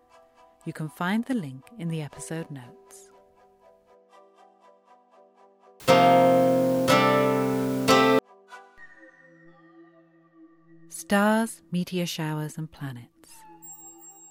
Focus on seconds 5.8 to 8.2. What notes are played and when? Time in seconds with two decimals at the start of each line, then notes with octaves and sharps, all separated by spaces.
5.88 C3 F3 A#3 D#4
6.88 C3 G3 D4 A4 D5
7.88 A3 C4 G4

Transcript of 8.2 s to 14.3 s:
Stars, meteor showers, and planets.